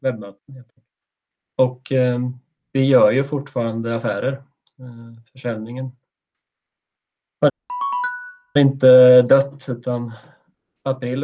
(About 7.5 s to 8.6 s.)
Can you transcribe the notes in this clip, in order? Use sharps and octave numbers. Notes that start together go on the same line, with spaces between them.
B5
C#6
B5
F#6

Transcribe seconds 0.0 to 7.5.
webbmöten. Och eh, vi gör ju fortfarande affärer. Eh, försäljningen har